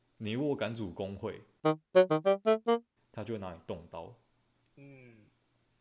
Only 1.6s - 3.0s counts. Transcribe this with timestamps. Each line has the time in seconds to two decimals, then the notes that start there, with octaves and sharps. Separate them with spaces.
1.65 D#3
1.96 F#3
2.11 D#3
2.26 G3
2.47 A3
2.68 A#3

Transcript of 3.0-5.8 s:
他就会拿你动刀。嗯，